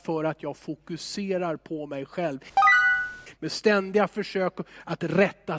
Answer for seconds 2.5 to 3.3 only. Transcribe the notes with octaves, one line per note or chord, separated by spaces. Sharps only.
G5
D#6
B6
F#6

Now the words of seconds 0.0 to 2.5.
för att jag fokuserar på mig själv